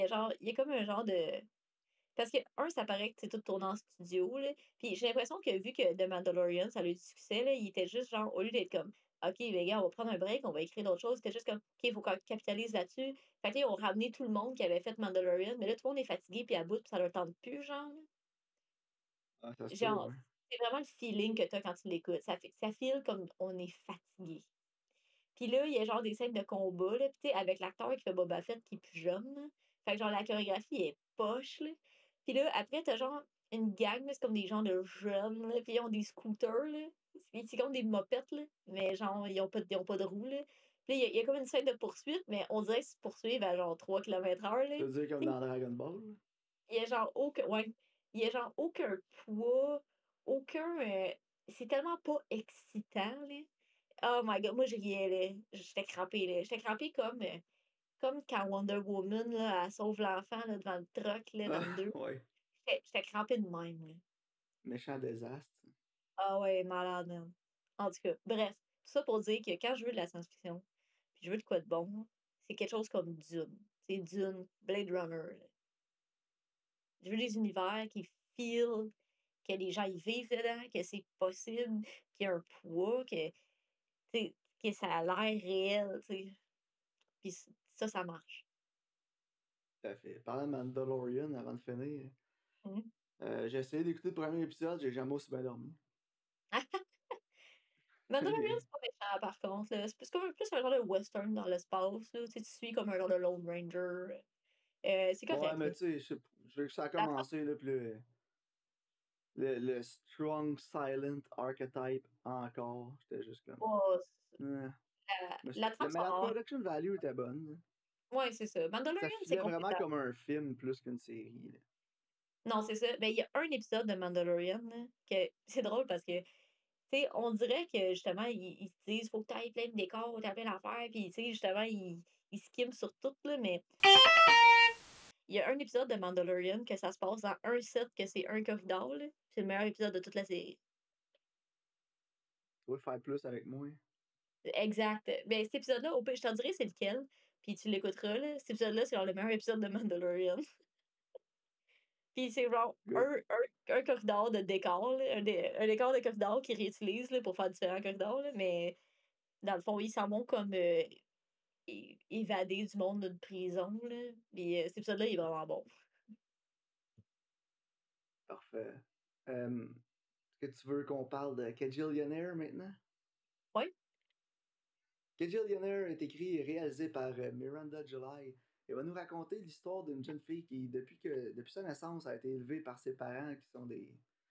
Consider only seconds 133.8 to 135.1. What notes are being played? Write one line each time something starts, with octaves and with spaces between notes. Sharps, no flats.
G4
C5
E5
E5
A#4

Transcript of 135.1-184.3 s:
il y a un épisode de Mandalorian que ça se passe dans un set, que c'est un corridor, là. C'est le meilleur épisode de toute la série. Tu veux faire plus avec moi? Exact. Ben, cet épisode-là, je t'en dirai c'est lequel, puis tu l'écouteras, là. Cet épisode-là, c'est genre le meilleur épisode de Mandalorian. Puis c'est genre un, un, un corridor de décor, là, un, dé- un décor de corridor qu'ils réutilisent là, pour faire différents corridors, là, mais dans le fond, ils s'en vont comme euh, é- évadés du monde d'une prison. Là. Puis euh, cet épisode-là, il est vraiment bon. Parfait. Euh, Est-ce que tu veux qu'on parle de Kajillionaire maintenant? Oui. Kajillionaire est écrit et réalisé par euh, Miranda July. Elle va nous raconter l'histoire d'une jeune fille qui, depuis, que, depuis sa naissance, a été élevée par ses parents qui sont des,